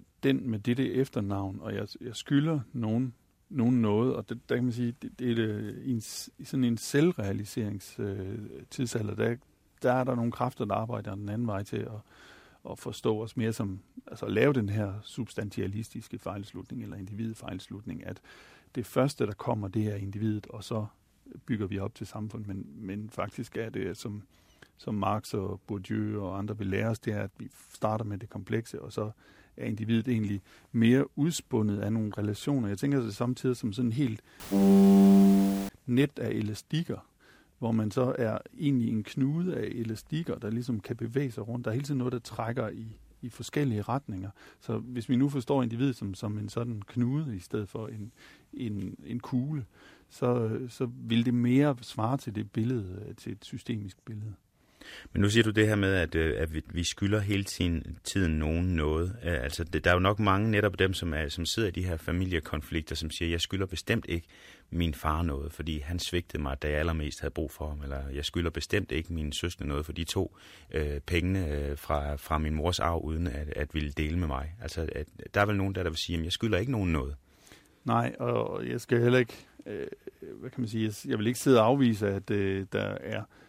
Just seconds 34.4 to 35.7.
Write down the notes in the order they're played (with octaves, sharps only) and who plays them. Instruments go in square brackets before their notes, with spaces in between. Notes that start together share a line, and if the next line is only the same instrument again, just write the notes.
[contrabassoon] G2